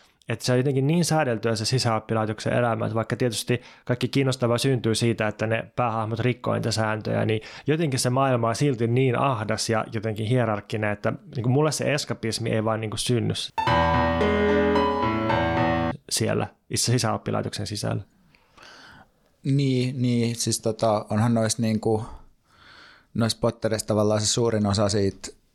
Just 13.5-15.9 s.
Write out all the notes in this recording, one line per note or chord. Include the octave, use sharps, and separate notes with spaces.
A5
E2 B5
E2
G#3
D4
C#4 B5
A2
E2 A5
E2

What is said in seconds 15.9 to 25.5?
siellä itse sisäoppilaitoksen sisällä. Niin, niin siis tota, onhan noissa niin kuin, noissa Potterissa tavallaan se suurin osa siitä,